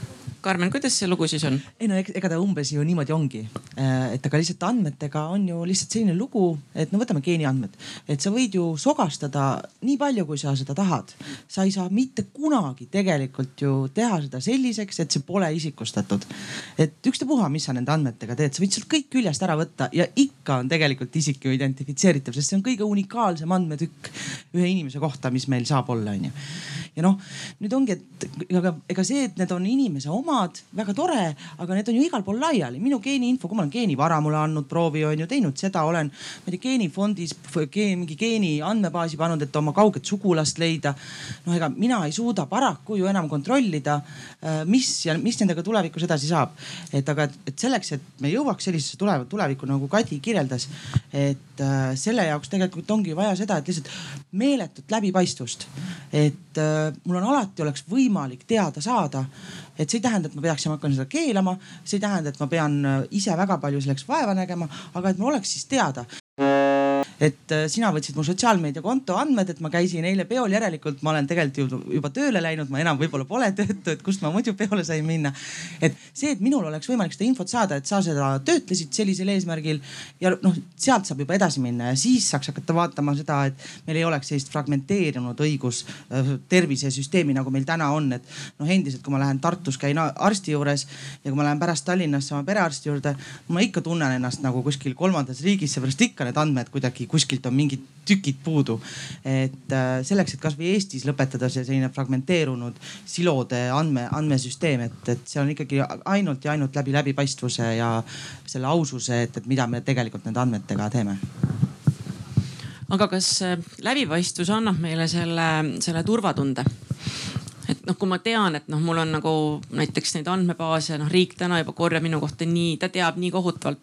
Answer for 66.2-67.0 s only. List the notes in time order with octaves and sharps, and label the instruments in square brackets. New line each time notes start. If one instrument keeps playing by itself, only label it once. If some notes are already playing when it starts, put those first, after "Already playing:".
[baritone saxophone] C#3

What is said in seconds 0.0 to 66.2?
Karmen, kuidas see lugu siis on? ei no ega ta umbes ju niimoodi ongi, äh, et aga lihtsalt andmetega on ju lihtsalt selline lugu, et no võtame geeniandmed, et sa võid ju sogastada nii palju, kui sa seda tahad. sa ei saa mitte kunagi tegelikult ju teha seda selliseks, et see pole isikustatud. et ükstapuha, mis sa nende andmetega teed, sa võid sealt kõik küljest ära võtta ja ikka on tegelikult isik ju identifitseeritav, sest see on kõige unikaalsem andmetükk ühe inimese kohta, mis meil saab olla, onju. Ja noh, nüüd ongi, et ega, ega see, et need on inimese oma omad, väga tore, aga need on ju igal pool laiali. minu geeniinfo, kui ma olen geenivara mulle andnud proovi, on ju teinud seda, olen ma ei tea geenifondis geen, mingi geeni andmebaasi pannud, et oma kauget sugulast leida. noh, ega mina ei suuda paraku ju enam kontrollida, äh, mis ja mis nendega tulevikus edasi saab. et aga, et selleks, et me jõuaks sellisesse tulevikku nagu Kadi kirjeldas, et äh, selle jaoks tegelikult ongi vaja seda, et lihtsalt meeletut läbipaistvust. et äh, mul on alati oleks võimalik teada saada, et see ei tähenda, et ma peaksin hakkama seda keelama, see ei tähenda, et ma pean äh, ise väga palju selleks vaeva nägema, aga et mul oleks siis teada,